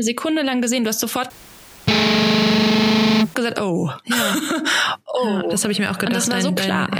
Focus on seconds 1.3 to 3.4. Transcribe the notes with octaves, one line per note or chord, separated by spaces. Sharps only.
A3 G#4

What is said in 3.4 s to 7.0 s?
gesagt, oh. Ja. oh. Das habe ich mir auch gedacht. Und das war dein, so klar. Dein